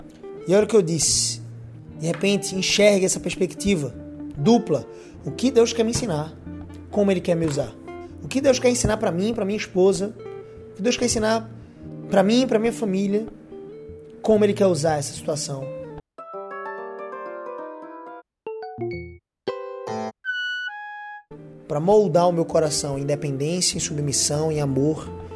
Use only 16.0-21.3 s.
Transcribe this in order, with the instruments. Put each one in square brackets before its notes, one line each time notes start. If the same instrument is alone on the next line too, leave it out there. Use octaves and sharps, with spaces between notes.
[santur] E5
G3
C#5
A5
A#3
D5
C5
F4
B4
D#4
E4
F5
[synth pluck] A4
F#5
A#2 F4
E2 C#7
[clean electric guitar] G4 B4 C5
[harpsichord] A2
[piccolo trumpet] F#6
G#5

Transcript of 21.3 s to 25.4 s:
para moldar o meu coração em dependência, em submissão, em amor,